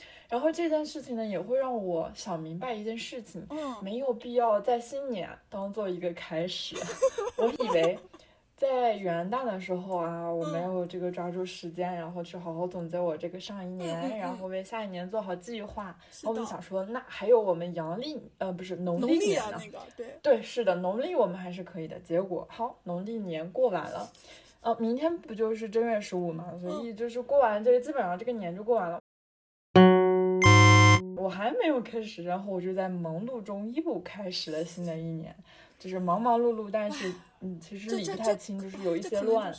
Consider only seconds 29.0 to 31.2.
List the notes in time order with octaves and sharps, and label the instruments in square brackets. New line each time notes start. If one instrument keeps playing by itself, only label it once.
[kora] F#3
[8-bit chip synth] G#2 C6 C7